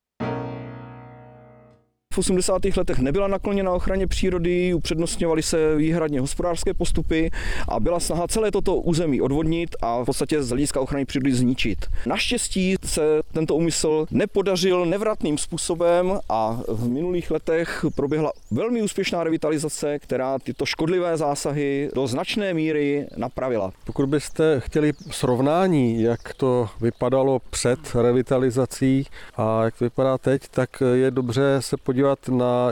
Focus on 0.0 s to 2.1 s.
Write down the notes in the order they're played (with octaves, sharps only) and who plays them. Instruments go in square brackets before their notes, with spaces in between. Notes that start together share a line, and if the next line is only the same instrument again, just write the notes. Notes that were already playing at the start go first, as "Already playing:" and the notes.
[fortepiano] B1 A2 A3 C#4 A#4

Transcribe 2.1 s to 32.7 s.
v 80. letech nebyla nakloněna ochraně přírody, upřednostňovaly se výhradně hospodářské postupy a byla snaha celé toto území odvodnit a v podstatě z hlediska ochrany přírody zničit. Naštěstí se tento úmysl nepodařil nevratným způsobem a v minulých letech proběhla velmi úspěšná revitalizace, která tyto škodlivé zásahy do značné míry napravila. Pokud byste chtěli srovnání, jak to vypadalo před revitalizací a jak to vypadá teď, tak je dobře se podívat na